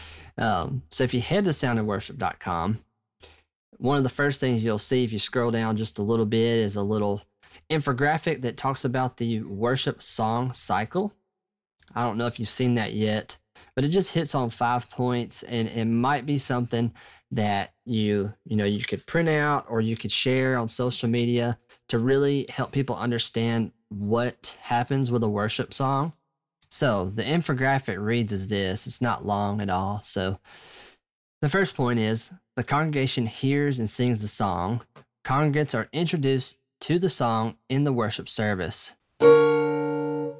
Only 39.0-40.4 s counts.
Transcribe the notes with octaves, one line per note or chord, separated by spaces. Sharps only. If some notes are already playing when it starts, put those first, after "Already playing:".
D3 A#4 C#5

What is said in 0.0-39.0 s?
Um, so if you head to soundandworship.com, one of the first things you'll see if you scroll down just a little bit is a little infographic that talks about the worship song cycle. I don't know if you've seen that yet, but it just hits on five points and it might be something that you, you know, you could print out or you could share on social media to really help people understand what happens with a worship song so the infographic reads as this. It's not long at all. So the first point is the congregation hears and sings the song. Congregants are introduced to the song in the worship service.